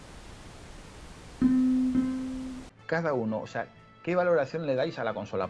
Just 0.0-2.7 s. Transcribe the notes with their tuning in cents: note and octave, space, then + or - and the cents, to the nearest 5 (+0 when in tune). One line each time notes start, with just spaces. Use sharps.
C4 -35
C4 -15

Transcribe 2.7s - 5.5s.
cada uno, o sea, ¿qué valoración le dais a la consola?